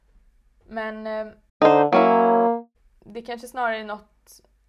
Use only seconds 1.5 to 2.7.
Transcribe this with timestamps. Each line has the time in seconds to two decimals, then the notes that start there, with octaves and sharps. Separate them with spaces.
1.62 D3 D#4 C5
1.93 F#3 A#3 C#4 E4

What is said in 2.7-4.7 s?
det kanske snarare är något